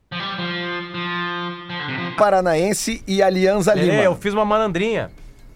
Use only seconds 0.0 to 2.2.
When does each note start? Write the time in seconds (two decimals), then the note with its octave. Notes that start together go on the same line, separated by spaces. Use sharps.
0.12 F3
0.20 G3
0.38 F3
0.94 F3
1.70 F3
1.79 D3
1.88 C3
1.98 F3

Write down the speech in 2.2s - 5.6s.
Paranaense e Alianza Lima. É, eu fiz uma malandrinha.